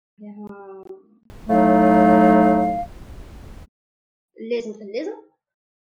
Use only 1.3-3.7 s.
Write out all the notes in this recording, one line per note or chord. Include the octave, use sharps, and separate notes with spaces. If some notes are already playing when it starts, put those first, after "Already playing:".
A2 F#3 A3 D#4 F5